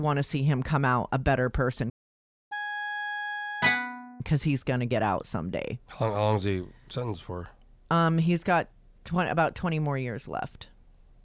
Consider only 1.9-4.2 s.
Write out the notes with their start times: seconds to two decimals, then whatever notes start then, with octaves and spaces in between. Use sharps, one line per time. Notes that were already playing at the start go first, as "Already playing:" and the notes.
2.52 G#5
3.62 B3 B4 F#5